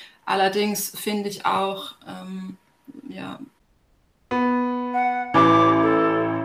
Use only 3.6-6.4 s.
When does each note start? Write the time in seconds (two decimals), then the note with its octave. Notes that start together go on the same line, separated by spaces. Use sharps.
4.31 B3
4.93 F#5
5.34 A1 E3 D6
5.82 A4